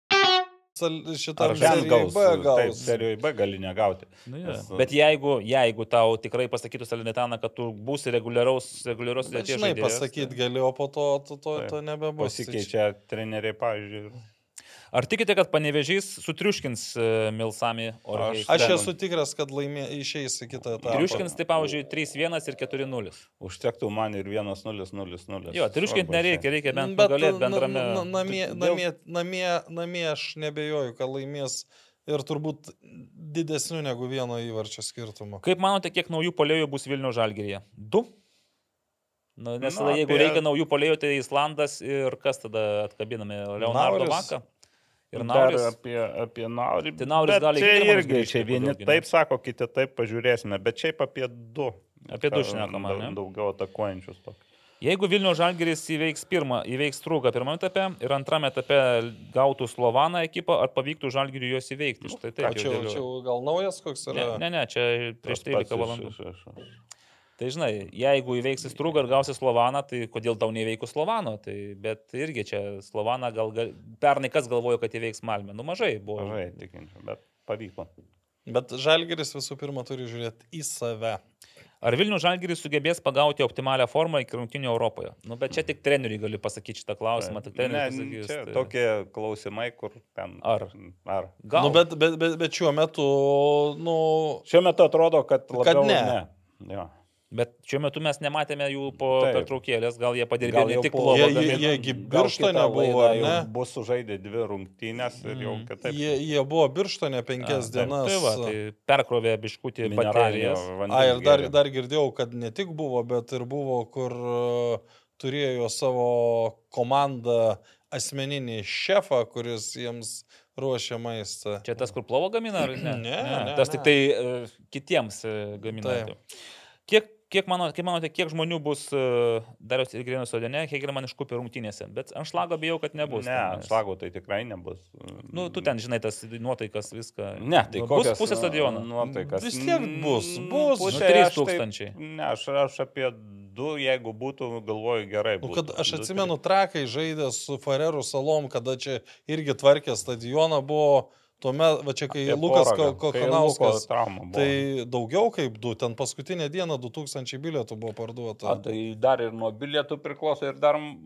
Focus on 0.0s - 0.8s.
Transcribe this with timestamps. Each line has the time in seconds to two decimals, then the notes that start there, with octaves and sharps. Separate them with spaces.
0.13 G4
0.24 F#4